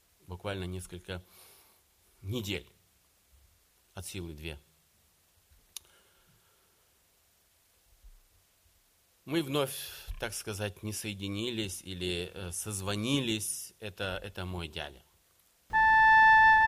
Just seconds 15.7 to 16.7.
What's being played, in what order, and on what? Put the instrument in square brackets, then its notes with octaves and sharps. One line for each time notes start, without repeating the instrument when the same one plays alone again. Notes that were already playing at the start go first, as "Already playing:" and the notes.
[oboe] A5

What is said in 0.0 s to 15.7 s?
Буквально несколько недель. От силы две. Мы вновь, так сказать, не соединились или э, созвонились. Это, это мой дядя.